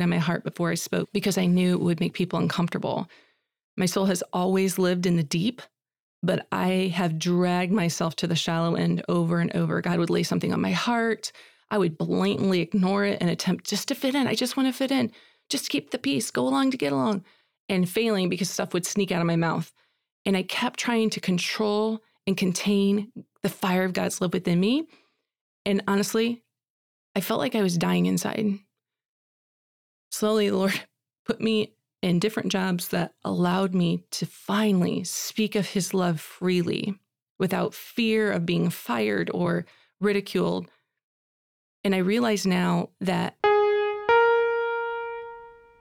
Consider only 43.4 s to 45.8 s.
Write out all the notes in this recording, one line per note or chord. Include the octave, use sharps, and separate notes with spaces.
G#4
A#4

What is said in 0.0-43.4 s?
on my heart before I spoke, because I knew it would make people uncomfortable. My soul has always lived in the deep, but I have dragged myself to the shallow end over and over. God would lay something on my heart. I would blatantly ignore it and attempt just to fit in. I just want to fit in. Just keep the peace, go along to get along. and failing because stuff would sneak out of my mouth. And I kept trying to control and contain the fire of God's love within me. And honestly, I felt like I was dying inside. Slowly, the Lord put me in different jobs that allowed me to finally speak of His love freely without fear of being fired or ridiculed. And I realize now that